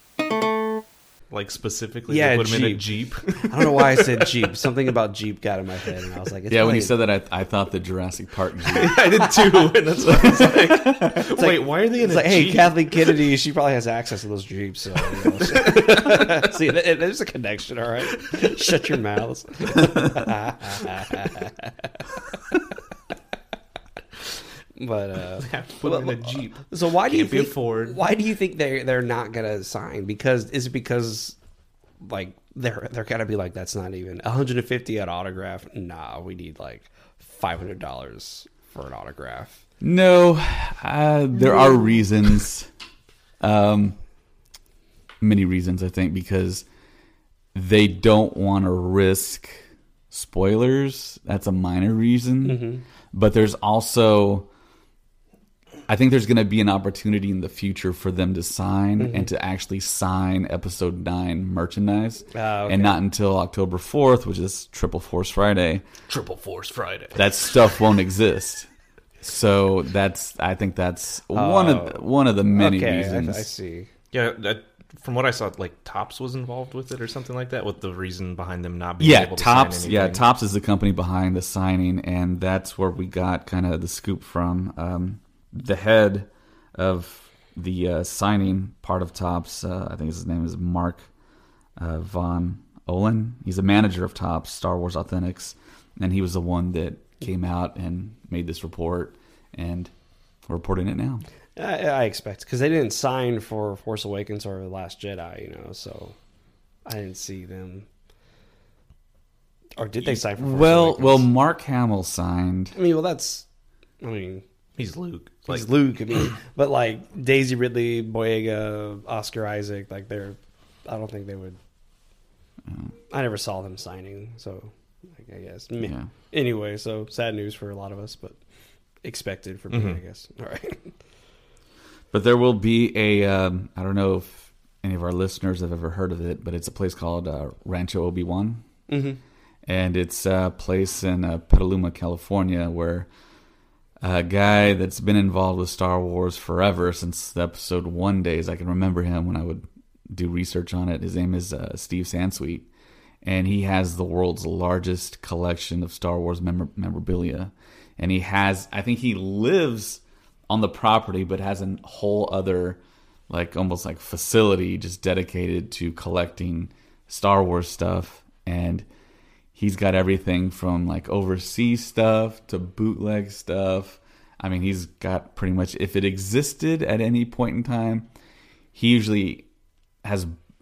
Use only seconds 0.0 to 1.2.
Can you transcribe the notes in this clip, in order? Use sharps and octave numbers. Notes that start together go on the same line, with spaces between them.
D#4
A3
A3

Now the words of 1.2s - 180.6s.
Like specifically, Yeah, they put him in a Jeep. Jeep. I don't know why I said Jeep. Something about Jeep got in my head, and I was like, it's Yeah, when you said that, I, I thought the Jurassic Park. Jeep. I did too, and that's why I was like, "Wait, why are they in It's a like, hey, Kathleen Kennedy, she probably has access to those Jeeps. So, you know. See, there's a connection, all right? Shut your mouths. But, uh, put him in a Jeep. so why do you Can't be think, afford. why do you think they they're not gonna sign? Because is it because like they're they're gonna be like that's not even 150 at autograph? Nah, we need like five hundred dollars for an autograph. No, uh, there are reasons. Um, many reasons, I think, because they don't want to risk spoilers. That's a minor reason. But there's also, I think there's going to be an opportunity in the future for them to sign and to actually sign episode nine merchandise. Ah, okay. And not until October 4th, which is Triple Force Friday Triple Force Friday. that stuff won't exist. So that's I think that's one of the, one of the many okay, reasons. I see. Yeah, that, from what I saw, like Topps was involved with it or something like that. With the reason behind them not being Yeah, able to Topps. sign Yeah. Topps is the company behind the signing, and that's where we got kind of the scoop from. Um, the head of the uh, signing part of Topps, uh, I think his name is Mark uh, Von Olin. He's a manager of Topps, Star Wars Authentics, and he was the one that came out and made this report, and we're reporting it now. I, I expect because they didn't sign for Force Awakens or The Last Jedi, you know, so I didn't see them. Or did they sign for? Force Well, Awakens? well, Mark Hamill signed. I mean, well, that's. I mean, He's Luke. Like Like Luke. I mean, but like Daisy Ridley, Boyega, Oscar Isaac, like they're. I don't think they would. I never saw them signing, so like, I guess. meh. Yeah. Anyway, so sad news for a lot of us, but expected for me, I guess. All right. But there will be a. Um, I don't know if any of our listeners have ever heard of it, but it's a place called uh, Rancho Obi Wan, mm-hmm. and it's a place in uh, Petaluma, California, where a guy that's been involved with Star Wars forever since the episode one days. I can remember him when I would do research on it. His name is uh, Steve Sansweet, and he has the world's largest collection of Star Wars memor- memorabilia. And he has, I think he lives on the property, but has a whole other, like almost like facility just dedicated to collecting Star Wars stuff. And he's got everything from like overseas stuff to bootleg stuff. I mean, he's got pretty much, if it existed at any point in time, he usually has